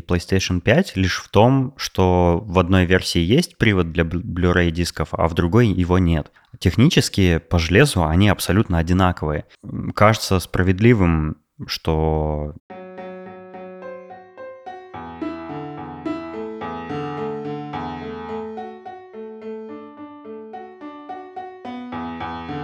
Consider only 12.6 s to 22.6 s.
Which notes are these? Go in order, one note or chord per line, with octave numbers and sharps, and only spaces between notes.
F#3
F#3
F#3
F#3
C5
F#4
C5
F#4
E2
E4
D3
E2
E4
A3
E2
D3
A3
D3
E2
A3
A3
F#4
F#4
A3
A3
D4
D4
A3
F#4
D4
F#4
F#4
B3
E2
E2
D3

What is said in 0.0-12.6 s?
PlayStation 5 лишь в том, что в одной версии есть привод для Blu-ray дисков, а в другой его нет. Технически по железу они абсолютно одинаковые. Кажется справедливым что